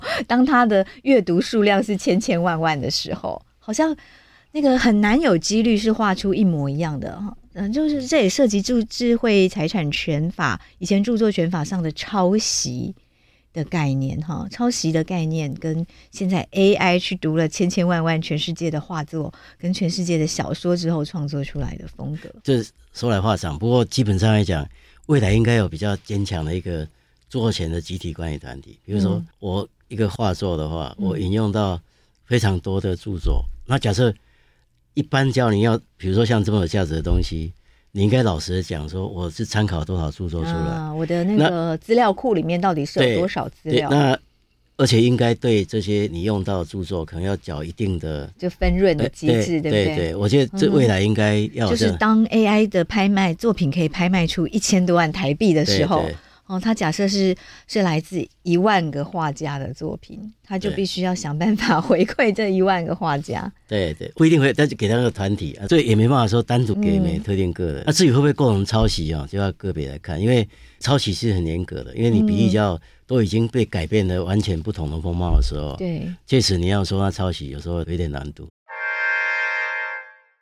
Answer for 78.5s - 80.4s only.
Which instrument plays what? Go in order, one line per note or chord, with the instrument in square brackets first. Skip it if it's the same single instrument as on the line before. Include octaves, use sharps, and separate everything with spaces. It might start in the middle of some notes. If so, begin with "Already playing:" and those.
[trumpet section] A#4 C5 C#5 D#5 G5 A5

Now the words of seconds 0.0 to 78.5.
当他的阅读数量是千千万万的时候，好像那个很难有几率是画出一模一样的。嗯，就是这也涉及著智慧财产权法以前著作权法上的抄袭。的概念哈，抄袭的概念跟现在 AI 去读了千千万万全世界的画作跟全世界的小说之后创作出来的风格，这说来话长。不过基本上来讲，未来应该有比较坚强的一个著作前的集体管理团体。比如说，我一个画作的话，我引用到非常多的著作，那假设一般教你要，比如说像这么有价值的东西。你应该老实的讲，说我是参考多少著作出来，啊，我的那个资料库里面到底是有多少资料？那而且应该对这些你用到的著作，可能要缴一定的就分润的机制，对不对？对对，我觉得这未来应该要、嗯、就是当 AI 的拍卖作品可以拍卖出一千多万台币的时候。对对哦，他假设是是来自一万个画家的作品，他就必须要想办法 回馈这一万个画家。对对，不一定会，但是给他个团体啊，所以也没办法说单独给每特定个人。那、嗯啊、至于会不会共同抄袭啊，就要个别来看，因为抄袭是很严格的，因为你比例较都已经被改变了完全不同的风貌的时候，对，确实你要说他抄袭，有时候有点难度。